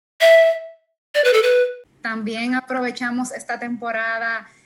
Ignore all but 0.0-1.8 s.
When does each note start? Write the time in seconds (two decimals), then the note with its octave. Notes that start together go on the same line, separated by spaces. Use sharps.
0.21 E5
1.15 D5
1.24 B4
1.33 A4
1.43 B4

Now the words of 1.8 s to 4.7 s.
también aprovechamos esta temporada